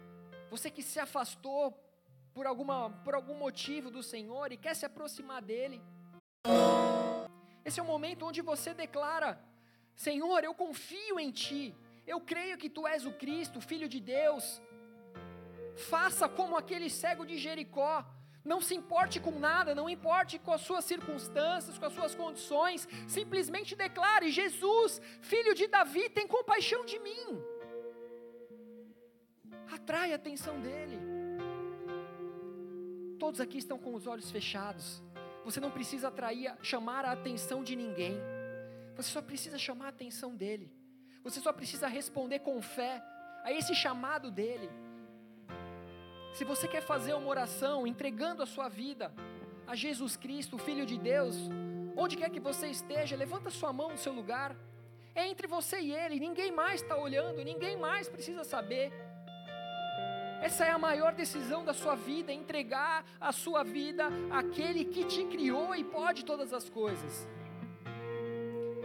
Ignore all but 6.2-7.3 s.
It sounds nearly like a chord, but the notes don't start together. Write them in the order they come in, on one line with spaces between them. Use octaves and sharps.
A#3 F#3 E3 D#4 E4